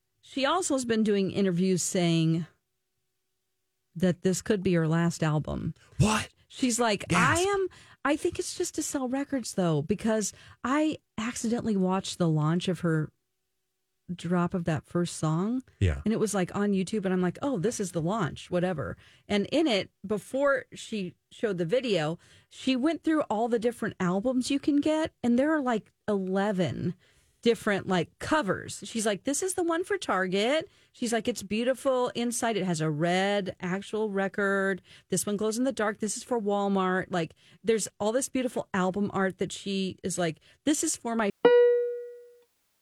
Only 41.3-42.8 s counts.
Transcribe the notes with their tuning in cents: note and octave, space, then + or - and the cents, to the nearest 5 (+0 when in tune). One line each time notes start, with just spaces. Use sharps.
B4 -40